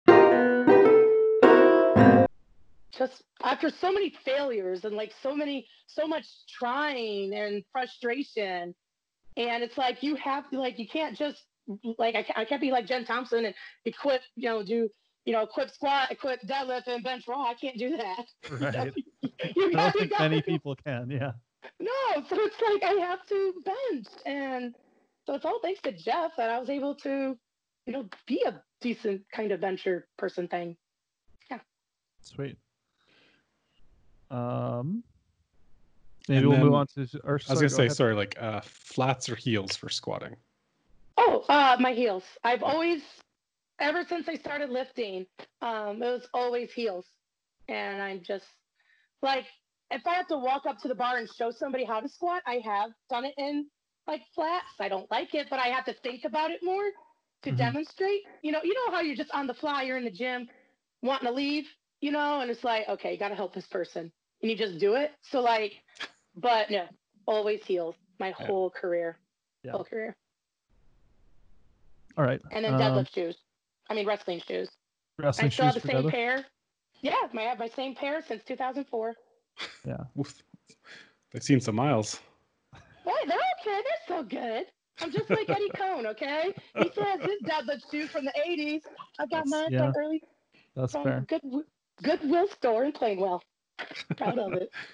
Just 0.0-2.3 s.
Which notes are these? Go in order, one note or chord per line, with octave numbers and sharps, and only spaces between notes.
F4 G4 A#4 D5 D#5
B3
D#4 G4 B4
A4
D#4 E4 F#4 A#4 C5
G#2 B2 A#3 C4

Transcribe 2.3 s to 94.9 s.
just after so many failures and like so many so much trying and frustration, and it's like you have to like you can't just like I can't, I can't be like Jen Thompson and equip you know do you know equip squat equip deadlift and bench raw. I can't do that. Right. you I don't think many people can. Yeah. no, so it's like I have to bench, and so it's all thanks to Jeff that I was able to, you know, be a decent kind of venture person thing. Yeah. Sweet. Um, maybe And we'll move on to. Or, I was gonna go say, ahead. sorry, like uh, flats or heels for squatting. Oh, uh, my heels. I've always, ever since I started lifting, um, it was always heels, and I'm just like, if I have to walk up to the bar and show somebody how to squat, I have done it in like flats. I don't like it, but I have to think about it more to Mhm. demonstrate. You know, you know how you're just on the fly, you're in the gym, wanting to leave, you know, and it's like, okay, you got to help this person, and you just do it. So like, but no, always heels. My Yeah. whole career, Yeah. whole career. All right. And then um, deadlift shoes. I mean wrestling shoes. wrestling I still shoes have the for same deadlift? pair. Yeah, I have my same pair since 2004. Oof. They've seen some miles. What? They're okay. They're so good. I'm just like Eddie Coan, okay? He says his deadlift shoes from the 80s. I got That's- mine yeah. from early That's from fair. good Goodwill store in Plainwell. Proud of it.